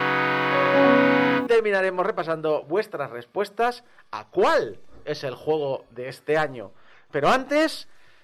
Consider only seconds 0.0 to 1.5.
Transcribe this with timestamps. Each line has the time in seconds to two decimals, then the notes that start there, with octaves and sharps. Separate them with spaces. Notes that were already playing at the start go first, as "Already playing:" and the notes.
Already playing: C#3 F#3 D#4 B4
0.52 C#5
0.63 C#5
0.74 C#4
0.84 B3